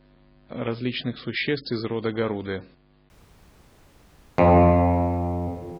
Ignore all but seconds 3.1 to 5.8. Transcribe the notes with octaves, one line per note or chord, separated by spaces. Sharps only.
F2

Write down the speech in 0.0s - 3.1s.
различных существ из рода Горуды.